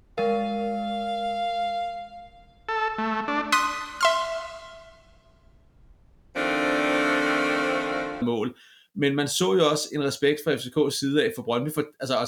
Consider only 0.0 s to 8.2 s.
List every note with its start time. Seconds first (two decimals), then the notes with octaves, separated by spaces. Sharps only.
0.18 G#3 A#4 F5
2.69 A4
2.98 A3
3.28 D4
3.52 C6 D#6 F#6 B6 D#7
4.01 E5 C6 F6
6.35 D#3 F3 A3 C4 D4